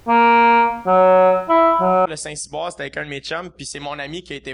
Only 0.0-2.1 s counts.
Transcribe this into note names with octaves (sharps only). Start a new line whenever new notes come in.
A#3
F#3
E4
F#3